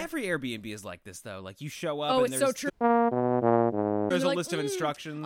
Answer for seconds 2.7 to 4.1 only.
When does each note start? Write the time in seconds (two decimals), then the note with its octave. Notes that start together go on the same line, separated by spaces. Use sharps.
2.81 A#3
3.11 B2
3.42 A#2
3.72 G#2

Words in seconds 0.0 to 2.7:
every Airbnb is like this though. Like you show up Oh, and it's there's, so true.